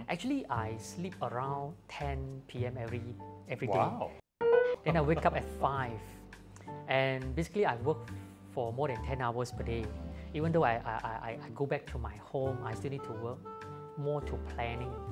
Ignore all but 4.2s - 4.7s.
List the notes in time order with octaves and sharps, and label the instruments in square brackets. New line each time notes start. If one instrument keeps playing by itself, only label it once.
[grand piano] A#4
B4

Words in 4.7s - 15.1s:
Then I wake up at five, and basically I work for more than 10 hours per day. Even though I, I, I, I go back to my home, I still need to work more to planning.